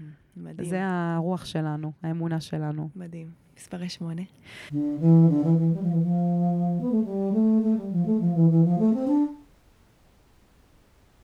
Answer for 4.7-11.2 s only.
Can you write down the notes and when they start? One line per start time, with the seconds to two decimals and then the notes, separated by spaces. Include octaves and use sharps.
4.71 D3
5.00 E3
5.29 D3
5.44 E3
5.58 E3
5.73 G3
5.83 F3
5.92 E3
6.03 F3
6.81 B3
6.92 A3
7.04 G3
7.33 A3
7.63 A3
7.77 G3
7.92 F3
8.06 A3
8.20 F3
8.35 E3
8.50 E3
8.64 F3
8.79 A3
8.93 C4
9.08 D4